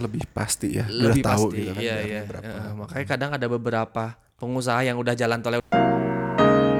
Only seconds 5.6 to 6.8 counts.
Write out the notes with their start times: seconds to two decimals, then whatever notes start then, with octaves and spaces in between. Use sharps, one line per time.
5.72 C2 C3 F#3 A#3 F5
6.38 D#2 C#3 G#3 D#5